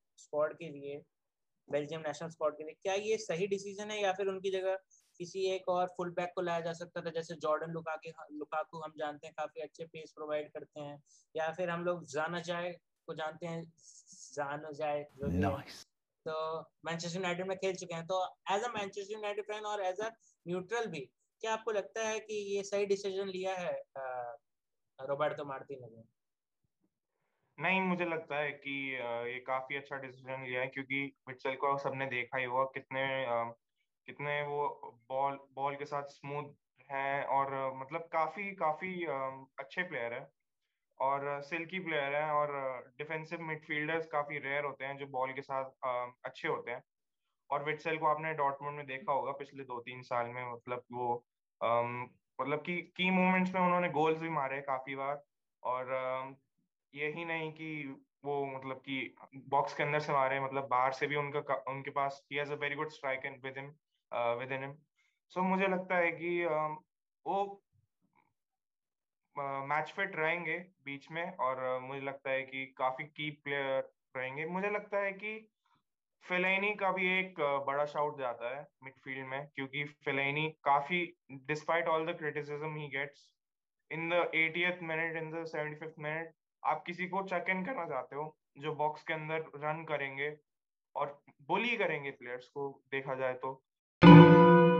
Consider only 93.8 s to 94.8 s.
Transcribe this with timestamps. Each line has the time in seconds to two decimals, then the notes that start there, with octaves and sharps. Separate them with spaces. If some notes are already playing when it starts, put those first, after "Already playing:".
94.03 E3 F3 D4 B4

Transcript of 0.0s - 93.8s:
स्क्वाड के लिए बेल्जियम नेशनल स्क्वाड के लिए क्या ये सही डिसीज़न है या फिर उनकी जगह किसी एक और फुल बैक को लाया जा सकता था जैसे जॉर्डन लुका के लुकाकू हम जानते हैं काफ़ी अच्छे पेस प्रोवाइड करते हैं या फिर हम लोग जाना जाए को जानते हैं जाना जाए nice. तो मैनचेस्टर यूनाइटेड में खेल चुके हैं तो as a Manchester United fan और एज अ न्यूट्रल भी क्या आपको लगता है कि ये सही डिसीज़न लिया है रोबर्टो मार्टिन ने नहीं मुझे लगता है कि ये काफ़ी अच्छा डिसीज़न लिया है क्योंकि मिचेल को सबने देखा ही हुआ कितने कितने वो बॉल बॉल के साथ स्मूथ हैं और मतलब काफ़ी काफ़ी अच्छे प्लेयर है। और सिल्की प्लेयर है और डिफेंसिव मिडफील्डर्स काफ़ी रेयर होते हैं जो बॉल के साथ अच्छे होते हैं। और विटसेल को आपने डॉटमोड में देखा होगा पिछले दो तीन साल में मतलब वो मतलब कि की मूवमेंट्स में उन्होंने गोल्स भी मारे काफ़ी बार। और यही नहीं कि वो मतलब कि बॉक्स के अंदर से मारे मतलब बाहर से भी उनका, उनके पास he has a very good strike and with him with in him so मुझे लगता है कि वो मैच फिट रहेंगे बीच में और मुझे लगता है कि काफ़ी की प्लेयर रहेंगे। मुझे लगता है कि फिलेनी का भी एक बड़ा शाउट जाता है मिडफील्ड में क्योंकि फिलेनी काफ़ी despite all the criticism he gets in the eightieth minute in the seventy fifth minute आप किसी को चेक इन करना चाहते हो, जो बॉक्स के अंदर रन करेंगे और बोली करेंगे प्लेयर्स को, देखा जाए तो।